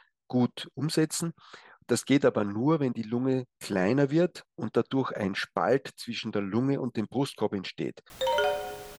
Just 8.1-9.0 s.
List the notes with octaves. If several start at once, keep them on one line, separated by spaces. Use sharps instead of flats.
C5
A#5
D5
G#4
F#5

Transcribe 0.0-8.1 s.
gut umsetzen. Das geht aber nur, wenn die Lunge kleiner wird und dadurch ein Spalt zwischen der Lunge und dem Brustkorb entsteht.